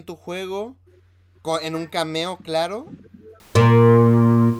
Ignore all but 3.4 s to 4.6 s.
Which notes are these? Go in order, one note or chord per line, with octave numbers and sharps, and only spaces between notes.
A#2